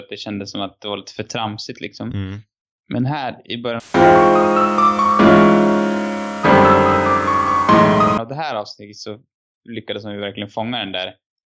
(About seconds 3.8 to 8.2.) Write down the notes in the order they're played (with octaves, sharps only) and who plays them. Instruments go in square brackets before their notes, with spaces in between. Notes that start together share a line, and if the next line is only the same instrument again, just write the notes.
[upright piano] G#2 E3 G#3 C4 F4
[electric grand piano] C#6
D#6
E6
D6
C#6
[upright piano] G#2 E3 G#3 C#4 F4
[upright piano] G#1 F#2 D3 G3 C4 [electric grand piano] D#6
[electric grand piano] E6
D#6
D6
C#6
C#6
[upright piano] B1 A2 E3 G#3 [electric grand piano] C6
[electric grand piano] D#6